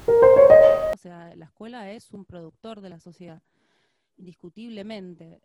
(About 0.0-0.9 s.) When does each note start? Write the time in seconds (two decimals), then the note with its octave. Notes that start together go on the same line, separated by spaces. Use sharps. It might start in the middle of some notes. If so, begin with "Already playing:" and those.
0.08 A#4
0.22 C5
0.36 C#5
0.50 D#5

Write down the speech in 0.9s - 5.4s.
O sea, la escuela es un productor de la sociedad, indiscutiblemente.